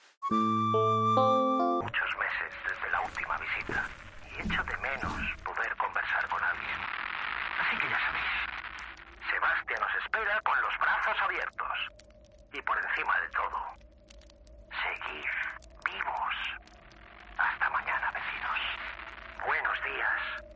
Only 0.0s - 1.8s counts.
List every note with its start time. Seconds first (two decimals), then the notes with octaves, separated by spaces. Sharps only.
0.23 C#6
0.31 A2 D6
0.74 A3
1.17 C4
1.60 F4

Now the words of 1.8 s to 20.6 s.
muchos meses desde la última visita y echo de menos poder conversar con alguien. Así que ya sabéis, Sebastián nos espera con los brazos abiertos. Y por encima de todo, seguid vivos. Hasta mañana, vecinos. Buenos días,